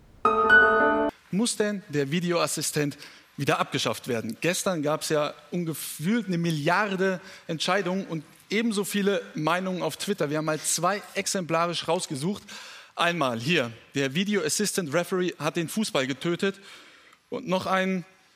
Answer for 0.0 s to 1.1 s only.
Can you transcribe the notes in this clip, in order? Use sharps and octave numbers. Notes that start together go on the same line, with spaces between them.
A3 D#6
A3
F#6
A3
D4